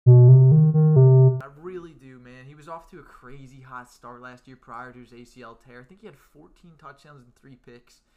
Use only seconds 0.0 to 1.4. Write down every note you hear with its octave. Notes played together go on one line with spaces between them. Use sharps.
B2
C3
D#3
D#3
C3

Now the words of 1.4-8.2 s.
I really do, man. He was off to a crazy hot start last year prior to his ACL tear. I think he had 14 touchdowns and three picks.